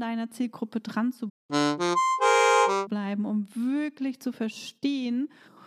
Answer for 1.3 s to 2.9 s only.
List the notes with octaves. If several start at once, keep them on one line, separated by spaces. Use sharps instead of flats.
D3
F3
C6
G#4 A#4 C5
G3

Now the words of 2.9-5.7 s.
bleiben, um wirklich zu verstehen,